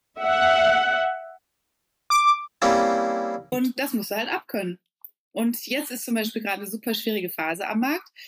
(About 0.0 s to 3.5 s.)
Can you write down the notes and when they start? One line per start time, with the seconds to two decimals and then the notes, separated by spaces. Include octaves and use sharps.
0.20 E5 F#5
2.10 D6
2.62 G3 A#3 C4 C#4 E4